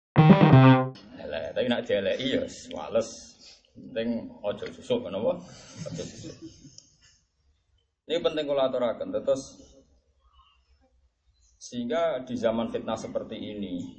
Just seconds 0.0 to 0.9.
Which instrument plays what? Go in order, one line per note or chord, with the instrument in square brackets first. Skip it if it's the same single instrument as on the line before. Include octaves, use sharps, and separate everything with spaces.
[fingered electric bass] D#3
G3
D#3
C3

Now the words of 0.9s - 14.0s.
elek. Tapi nak jelek iya, wales. Penting ojo susuk kenapa? Ojo susuk. Ini penting kalau aturakan. Terus sehingga di zaman fitnah seperti ini